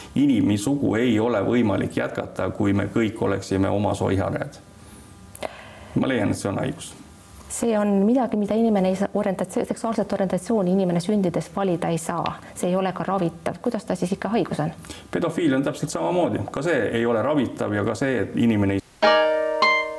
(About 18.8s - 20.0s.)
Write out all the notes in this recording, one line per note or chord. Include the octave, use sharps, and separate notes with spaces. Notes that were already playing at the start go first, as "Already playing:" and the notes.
D#4 A#4 D5 G#5
C6